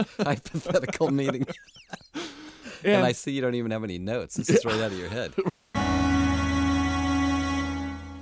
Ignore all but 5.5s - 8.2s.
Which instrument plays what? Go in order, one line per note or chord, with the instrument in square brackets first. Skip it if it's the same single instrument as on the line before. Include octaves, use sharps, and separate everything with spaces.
[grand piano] G#1 E2 F#6 [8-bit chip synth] C#4 C#6 B6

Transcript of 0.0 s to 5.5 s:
a hypothetical meeting. And, I see you don't even have any notes. This is right out of your head.